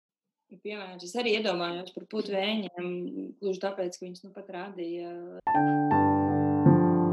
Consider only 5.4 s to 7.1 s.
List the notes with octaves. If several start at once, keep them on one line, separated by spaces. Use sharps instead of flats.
A5
D3 G5
G2 A5
D3
F3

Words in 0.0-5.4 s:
Piemēram, es arī iedomājos par putvēņiem, gluži tāpēc, ka viņas nu pat rādīja